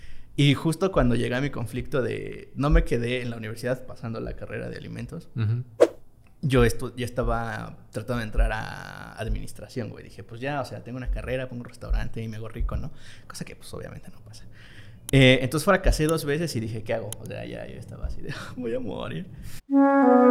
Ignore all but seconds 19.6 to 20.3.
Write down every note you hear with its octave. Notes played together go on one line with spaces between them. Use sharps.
C#4
B3